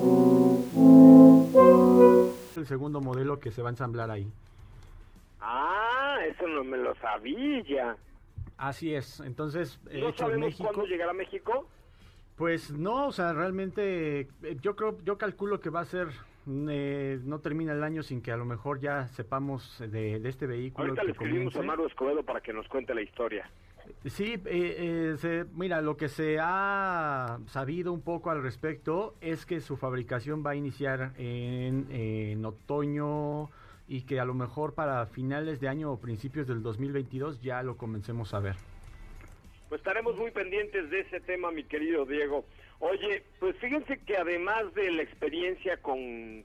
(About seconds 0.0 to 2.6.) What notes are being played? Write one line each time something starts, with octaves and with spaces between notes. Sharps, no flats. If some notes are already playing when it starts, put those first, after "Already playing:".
Already playing: C3 F#3 B3
A2 E3 A3 C4
C5
F#2 F#3 B3 C5
B4